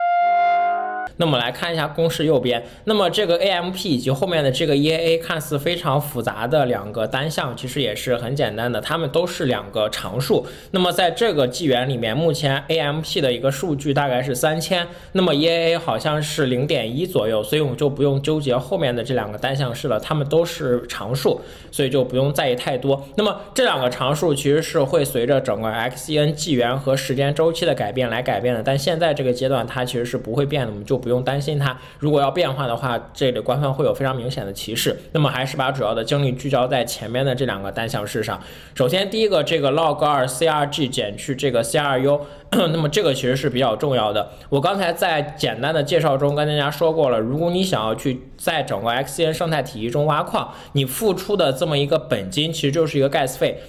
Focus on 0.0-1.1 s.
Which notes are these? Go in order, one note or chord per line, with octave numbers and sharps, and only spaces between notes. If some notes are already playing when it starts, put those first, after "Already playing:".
Already playing: F5
G#3 D#4 F#4
F#5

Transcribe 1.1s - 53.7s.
那么来看一下公式右边，那么这个 AMP 以及后面的这个 EAA 看似非常复杂的两个单项，其实也是很简单的，它们都是两个常数。那么在这个纪元里面，目前 AMP 的的一个数据大概是三千，那么 EAA 好像是零点一左右，所以我们就不用纠结后面的这两个单项式了，它们都是常数，所以就不用在意太多。那么这两个常数其实是会随着整个 XEN 纪元和时间周期的改变来改变的，但现在这个阶段它其实是不会变的，我们就不用担心它。如果要变化的话，这里官方会有非常明显的歧视。那么还是把主要的精力聚焦在前面的这两个单项式上。首先第一个这个 log 二 CRG 减去这个 CRU，那么这个。其实是比较重要的。我刚才在简单的介绍中跟大家说过了，如果你想要去在整个 XCN 生态体系中挖矿，你付出的这么一个本金其实就是一个 gas 费。